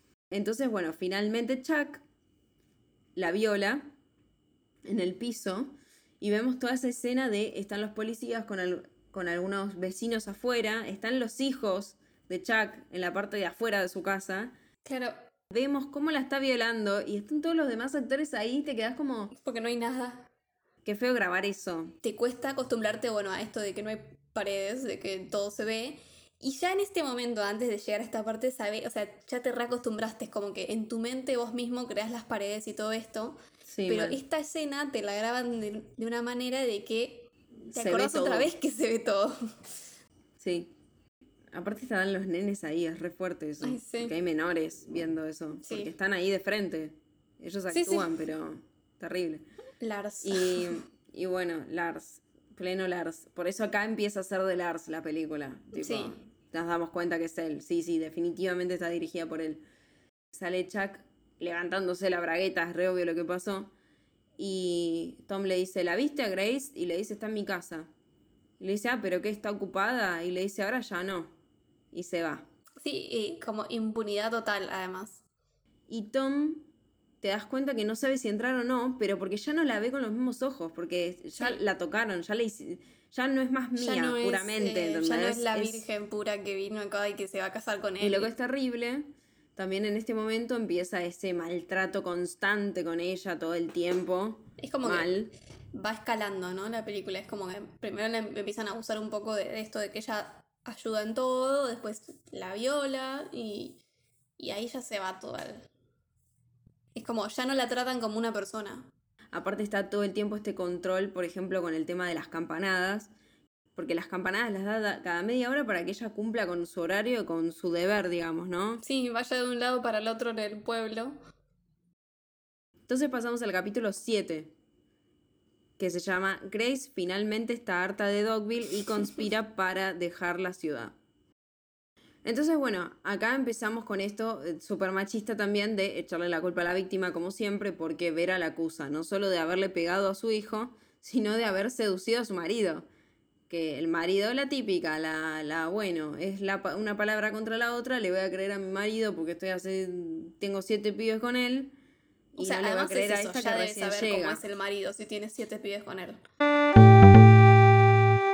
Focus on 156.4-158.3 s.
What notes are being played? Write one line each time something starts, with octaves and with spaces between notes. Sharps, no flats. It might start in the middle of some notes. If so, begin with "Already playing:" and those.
Already playing: D4
A2 G4
G2
A2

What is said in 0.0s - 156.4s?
Entonces, bueno, finalmente Chuck la viola en el piso y vemos toda esa escena de están los policías con, con algunos vecinos afuera, están los hijos de Chuck en la parte de afuera de su casa. Claro, Vemos cómo la está violando y están todos los demás actores ahí, te quedas como, porque no hay nada. qué feo grabar eso. Te cuesta acostumbrarte, bueno, a esto de que no hay paredes, de que todo se ve. Y ya en este momento, antes de llegar a esta parte, sabe, o sea, ya te reacostumbraste, es como que en tu mente vos mismo creas las paredes y todo esto. Sí, pero esta escena te la graban de, de una manera de que te Se acordás otra vez que se ve todo. Sí. Aparte estarán los nenes ahí, es re fuerte eso. Ay, sí. Porque hay menores viendo eso. Sí. Porque están ahí de frente. Ellos actúan, pero terrible. Lars. Y, y bueno, Lars, pleno Lars. Por eso acá empieza a ser de Lars la película. Tipo, Sí. Nos damos cuenta que es él. Sí, sí, definitivamente está dirigida por él. Sale Chuck levantándose la bragueta, es re obvio lo que pasó. Y Tom le dice, ¿la viste a Grace? Y le dice, está en mi casa. Y le dice, ah, pero que está ocupada. Y le dice, ahora ya no. Y se va. Sí, y como impunidad total, además. Y Tom te das cuenta que no sabe si entrar o no, pero porque ya no la ve con los mismos ojos, porque ya Sí. la tocaron, ya, le ya no es más mía, no es, puramente. eh, ya no es la Es- virgen pura que vino acá y que se va a casar con él. Y lo que es terrible, también en este momento empieza ese maltrato constante con ella todo el tiempo. Es como mal. que va escalando, ¿no? La película es como que primero le empiezan a abusar un poco de, esto de que ella ayuda en todo, después la viola y, y ahí ya se va todo al... Es como, ya no la tratan como una persona. Aparte está todo el tiempo este control, por ejemplo, con el tema de las campanadas, porque las campanadas las da da- cada media hora para que ella cumpla con su horario, con su deber, digamos, ¿no? Sí, vaya de un lado para el otro en el pueblo. Entonces pasamos al capítulo 7, que se llama Grace finalmente está harta de Dogville y conspira para dejar la ciudad. Entonces, bueno, acá empezamos con esto eh, súper machista también de echarle la culpa a la víctima, como siempre, porque Vera la acusa, no solo de haberle pegado a su hijo, sino de haber seducido a su marido. Que el marido, la típica, la, la bueno, es la, una palabra contra la otra, le voy a creer a mi marido porque estoy hace, tengo siete pibes con él. Y o sea, no le voy a creer a esta ya que saber llega. cómo es el marido si tiene siete pibes con él.